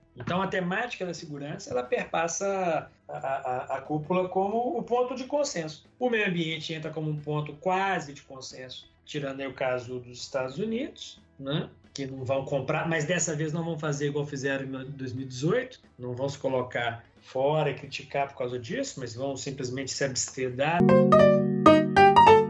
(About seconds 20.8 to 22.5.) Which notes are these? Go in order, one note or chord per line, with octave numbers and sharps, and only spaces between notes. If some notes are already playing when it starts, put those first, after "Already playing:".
Already playing: D3 G3 A#3 F#4
C5
D#5
D5
D#4 D#5
G4 G5
A#5
A4 A5